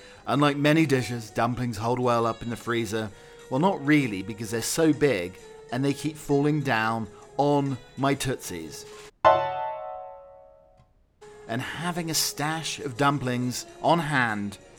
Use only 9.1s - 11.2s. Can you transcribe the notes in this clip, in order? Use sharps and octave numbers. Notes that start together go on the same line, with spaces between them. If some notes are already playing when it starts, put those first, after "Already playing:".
C#5 D#5 E5 F#5 A5 C6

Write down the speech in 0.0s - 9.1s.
Unlike many dishes, dumplings hold well up in the freezer. Well, not really, because they're so big and they keep falling down on my tootsies.